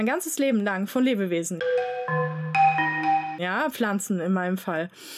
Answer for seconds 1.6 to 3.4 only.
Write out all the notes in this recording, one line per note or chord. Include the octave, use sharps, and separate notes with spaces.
B4
F#5
D#3
G5
D#4
G5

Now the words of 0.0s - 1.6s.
ganzes Leben lang von Lebewesen,